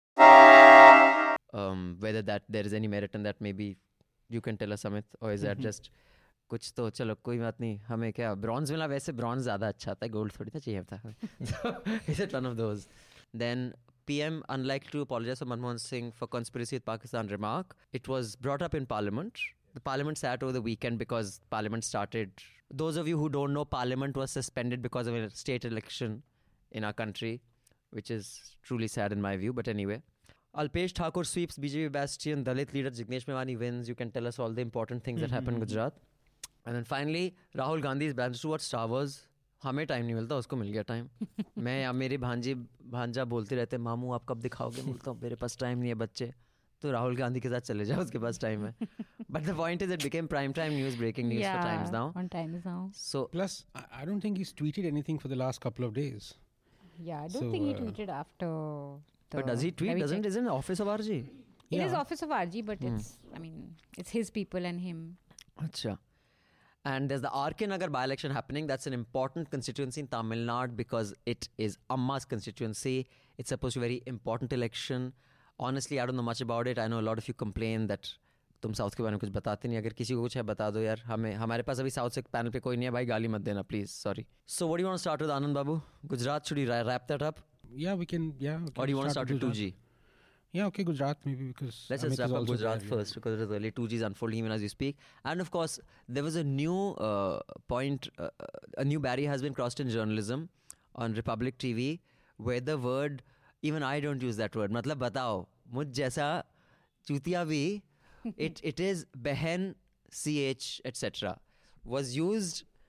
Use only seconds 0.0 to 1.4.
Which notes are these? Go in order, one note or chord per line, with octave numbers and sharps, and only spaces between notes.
C#4 D#4 G4 E5 F5 A#5